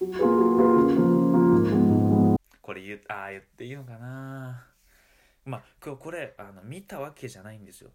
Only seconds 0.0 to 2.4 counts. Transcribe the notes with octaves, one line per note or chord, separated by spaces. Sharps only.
F#3
A#3 F4 G#4 B4
F#3
A#3 F4 G#4 B4
C#3
F3 A#3 F4
C#3
F3 A#3 F4
G#2
F3 G#3 B3
G#2
F3 G#3 B3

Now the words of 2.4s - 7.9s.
これ言う、ああ、言っていいのかなまあ、今日これ、あの、見たわけじゃないんですよ。